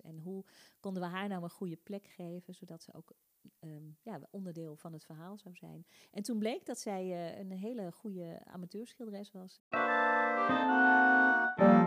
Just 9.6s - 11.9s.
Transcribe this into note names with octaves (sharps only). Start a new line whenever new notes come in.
A#3 D4 F#4 B4 C5 E5
A5
G4
C4 D#4 A4 A5
A#3 D#4 F#4 F#5
F3 G3 A#3 C#4 D#4 A4 D#5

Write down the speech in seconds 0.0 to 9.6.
En hoe konden we haar nou een goede plek geven, zodat ze ook ehm, ja, onderdeel van het verhaal zou zijn. En toen bleek dat zij eh, een hele goede amateurschilderes was.